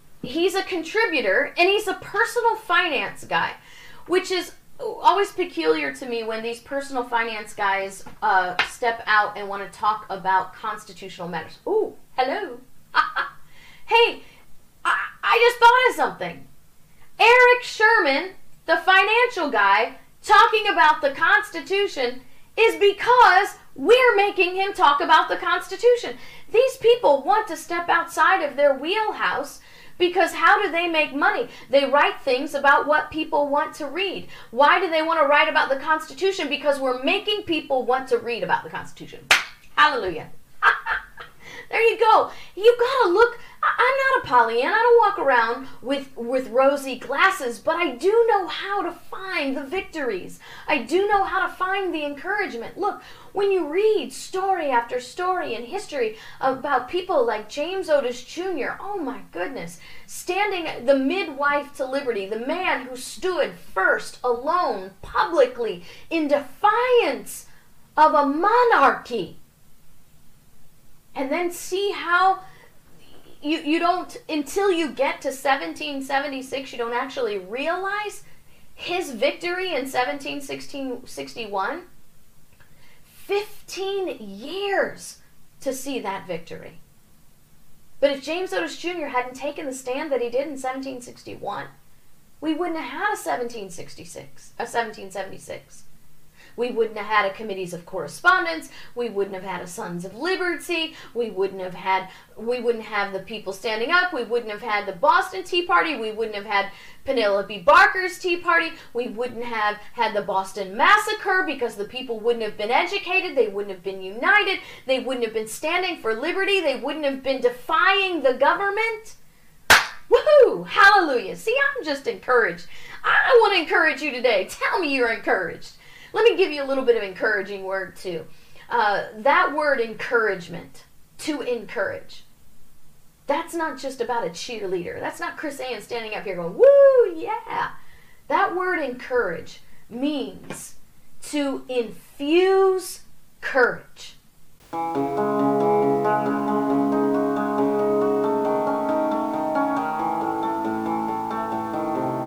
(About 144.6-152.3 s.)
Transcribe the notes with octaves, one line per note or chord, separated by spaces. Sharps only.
E3
C#3
G#3
C#3
E3
C#3
G#3
C#3
G#3
C#3
D#4
F#4
G#3
C#3
D#4
F#4
A3
D#3
C#4
D#3
A3
D#3
C#4
D#3
E3
A2
A3
A2
E3
A2
A3
A2
D#3
C3